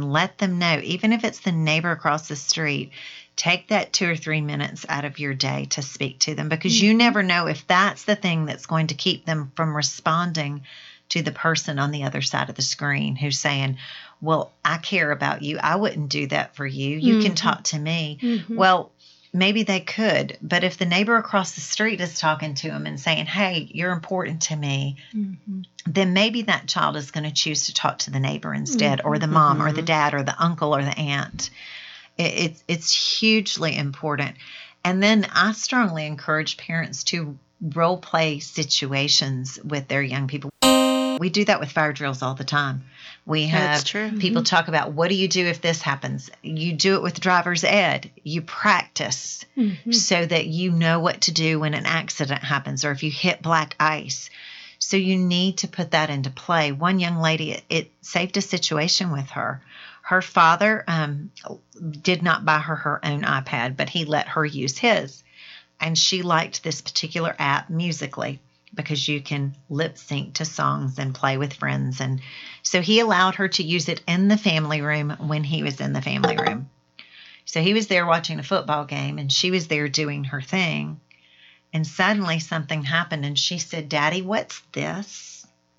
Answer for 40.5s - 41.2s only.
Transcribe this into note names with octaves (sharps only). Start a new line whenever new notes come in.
C4 D#4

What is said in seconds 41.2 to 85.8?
We do that with fire drills all the time. We have That's true. people talk about what do you do if this happens? You do it with driver's ed. You practice Mhm. so that you know what to do when an accident happens or if you hit black ice. So you need to put that into play. One young lady, it, it saved a situation with her. Her father um, did not buy her her own iPad, but he let her use his. And she liked this particular app Musical.ly because you can lip sync to songs and play with friends. And so he allowed her to use it in the family room when he was in the family room. So he was there watching a football game and she was there doing her thing. And suddenly something happened and she said, Daddy, what's this?